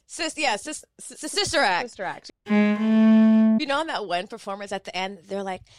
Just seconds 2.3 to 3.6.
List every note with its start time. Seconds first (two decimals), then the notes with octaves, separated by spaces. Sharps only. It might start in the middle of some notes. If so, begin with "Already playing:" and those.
2.48 G#3
2.80 A3